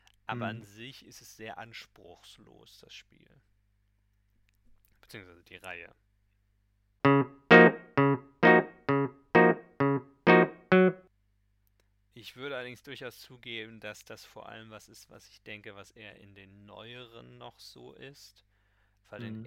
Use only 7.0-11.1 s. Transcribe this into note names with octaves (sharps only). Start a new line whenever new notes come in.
C#3
F3 A#3 D#4 F#4
C#3
F3 A#3 D#4 F#4
C#3
F3 A#3 D#4 F#4
C#3
F3 A#3 D#4 F#4
F#3